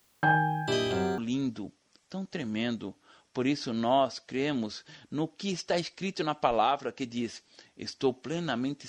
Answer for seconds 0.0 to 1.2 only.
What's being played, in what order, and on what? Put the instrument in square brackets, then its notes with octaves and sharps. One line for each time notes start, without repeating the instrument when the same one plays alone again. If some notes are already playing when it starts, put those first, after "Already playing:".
[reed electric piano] D#3 [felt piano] G5 G#5 G6
[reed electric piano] A#2 D4 [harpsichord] E4 D#5 [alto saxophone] G4
[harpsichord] F#2 [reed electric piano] C4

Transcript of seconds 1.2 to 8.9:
lindo, tão tremendo. Por isso nós cremos no que está escrito na palavra que diz: Estou plenamente